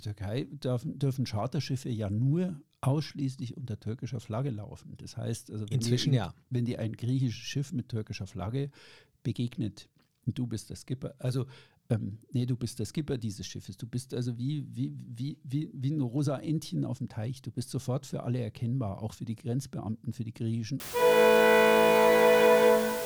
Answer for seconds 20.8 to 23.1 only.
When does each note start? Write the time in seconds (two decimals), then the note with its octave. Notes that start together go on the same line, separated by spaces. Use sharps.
20.96 A3 B4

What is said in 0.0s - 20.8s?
Türkei dürfen, dürfen Charterschiffe ja nur ausschließlich unter türkischer Flagge laufen. Das heißt, also wenn inzwischen die, ja, wenn dir ein griechisches Schiff mit türkischer Flagge begegnet und du bist der Skipper, also ähm, nee, du bist der Skipper dieses Schiffes. Du bist also wie, wie, wie, wie, wie ein rosa Entchen auf dem Teich. Du bist sofort für alle erkennbar, auch für die Grenzbeamten, für die Griechischen.